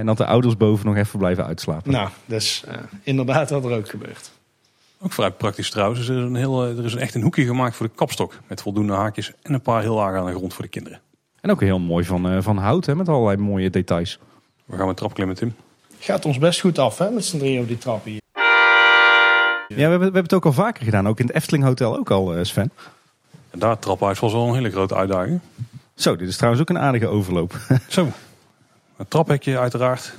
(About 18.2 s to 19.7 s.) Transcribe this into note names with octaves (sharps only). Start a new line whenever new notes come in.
D4 F4 G4 A#4 B4 D5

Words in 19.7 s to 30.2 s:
Ja, we hebben, we hebben het ook al vaker gedaan. Ook in het Efteling Hotel ook al Sven. En daar traphuis was wel een hele grote uitdaging. Zo, dit is trouwens ook een aardige overloop. Zo, een traphekje uiteraard.